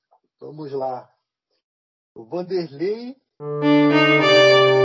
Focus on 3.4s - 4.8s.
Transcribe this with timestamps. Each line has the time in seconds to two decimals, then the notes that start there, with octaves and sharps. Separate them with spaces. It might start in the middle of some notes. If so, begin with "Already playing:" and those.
Already playing: D3
3.62 D4
3.92 D#4
4.21 C3 D5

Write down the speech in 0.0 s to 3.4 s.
vamos lá. O Vanderlei,